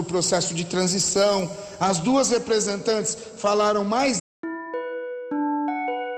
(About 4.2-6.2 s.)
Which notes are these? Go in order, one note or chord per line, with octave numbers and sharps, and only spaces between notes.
E4
B4
D4
F#5
B4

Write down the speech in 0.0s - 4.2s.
o processo de transição, as duas representantes falaram mais